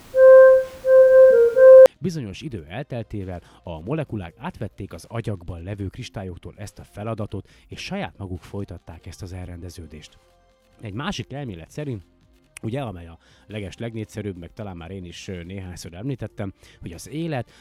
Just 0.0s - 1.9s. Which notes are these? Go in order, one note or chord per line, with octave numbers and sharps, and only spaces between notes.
C5
C5
C5
A#4
C5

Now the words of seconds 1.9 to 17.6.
Bizonyos idő elteltével a molekulák átvették az agyagban levő kristályoktól ezt a feladatot, és saját maguk folytatták ezt az elrendeződést. Egy másik elmélet szerint ugye, amely a leges legnépszerűbb, meg talán már én is néhányszor említettem, hogy az élet